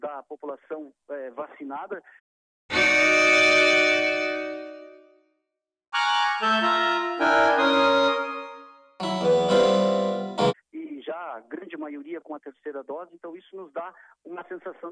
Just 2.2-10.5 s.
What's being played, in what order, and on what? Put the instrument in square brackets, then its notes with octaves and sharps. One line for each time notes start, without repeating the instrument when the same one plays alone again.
[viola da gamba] D#4 F#4 D5
[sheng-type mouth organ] G#5 A#5 C#6 D6 F6 F#6
A3 A4 E5 A5 G6
F4 E5 A#5
D4 E4 A#4 G5 G#5
C#4 A#4 C6 D#6
[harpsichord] F#3 E4
E2 B3
G3 B3 C4 E4 F4
C#3 E3 F#3 G#3 A#3 D#4